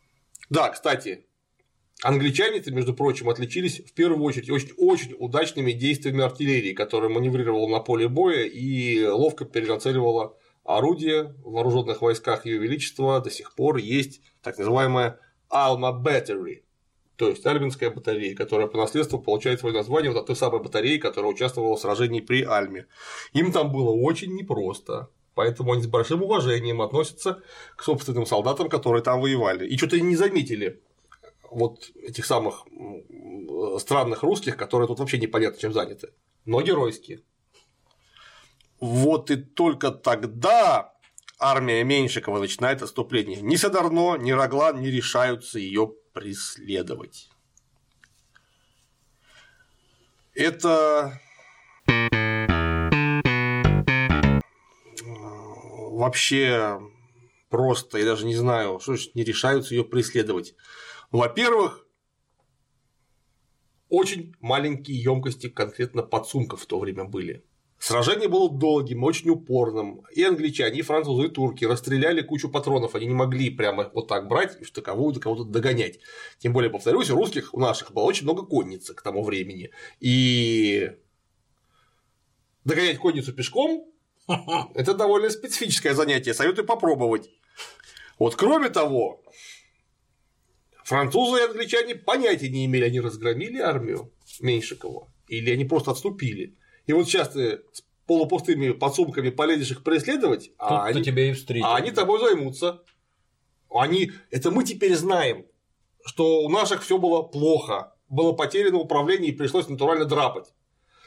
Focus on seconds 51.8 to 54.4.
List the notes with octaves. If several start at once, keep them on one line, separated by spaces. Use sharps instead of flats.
A#2
A2
E2
D3
B2
G1
C3
D2
C#2